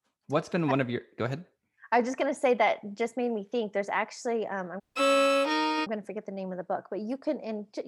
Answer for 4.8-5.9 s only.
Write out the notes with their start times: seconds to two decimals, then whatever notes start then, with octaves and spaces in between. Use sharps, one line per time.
4.97 C#4 E6
5.48 D#4 A#4